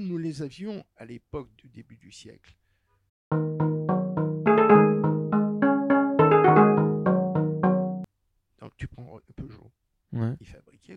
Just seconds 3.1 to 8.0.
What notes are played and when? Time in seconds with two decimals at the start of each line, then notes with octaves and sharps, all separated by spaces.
3.32 D#3
3.60 D#3
3.89 F#3
4.17 D#3
4.46 A3 G#4
4.58 A4
4.69 G#3 G#4
4.75 D#3
5.04 D#3
5.32 G#3
5.62 C#4
5.90 C#4
6.19 D#3 A4
6.31 G#4
6.44 D#3 F#4
6.56 G#3 G#4
6.77 D#3
7.06 F#3
7.35 D#3
7.64 F#3